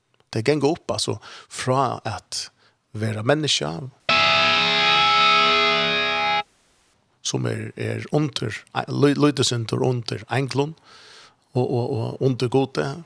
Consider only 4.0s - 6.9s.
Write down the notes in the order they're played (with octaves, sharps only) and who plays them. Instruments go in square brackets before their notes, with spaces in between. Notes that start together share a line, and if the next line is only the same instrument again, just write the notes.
[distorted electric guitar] G#4 E5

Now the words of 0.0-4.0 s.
Det ganger opp alltså fra at være menneske